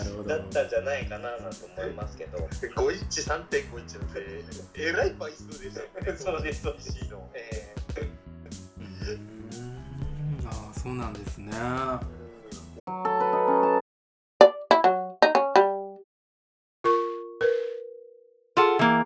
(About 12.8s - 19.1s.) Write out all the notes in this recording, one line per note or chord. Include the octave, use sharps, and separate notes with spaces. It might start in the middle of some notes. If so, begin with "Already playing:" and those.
F#3
A4
B4
D#4
C#4
A5
D5
E4
F#3
D#4
C#4
G3
F4 A#4 C#6
A#4 B4
F4 G#4 A4 F#5
E3 A#3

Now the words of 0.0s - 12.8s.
だったんじゃないかななんて思いますけど。5インチ3.5インチなんて えらい枚数でしたよね。そうですそうです。のえ。うーん。ああそうなんですね。